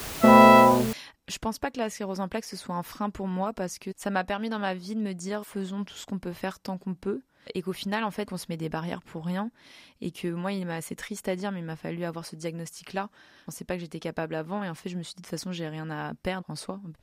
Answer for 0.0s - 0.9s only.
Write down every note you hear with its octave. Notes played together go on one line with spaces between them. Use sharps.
B2 A3 C5 E5 G5 B5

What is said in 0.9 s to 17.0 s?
Je pense pas que la sclérose en plaques ce soit un frein pour moi parce que ça m'a permis dans ma vie de me dire faisons tout ce qu'on peut faire tant qu'on peut et qu'au final en fait on se met des barrières pour rien et que moi il m'a assez triste à dire mais il m'a fallu avoir ce diagnostic là. On sait pas que j'étais capable avant et en fait je me suis dit de toute façon j'ai rien à perdre en soi. On peut